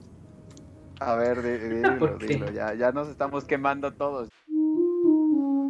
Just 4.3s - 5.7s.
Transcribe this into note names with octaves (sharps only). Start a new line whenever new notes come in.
D#4
F4
D#4
C#4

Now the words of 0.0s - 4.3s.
A ver, di- dilo, dilo, ya, ya nos estamos quemando todos.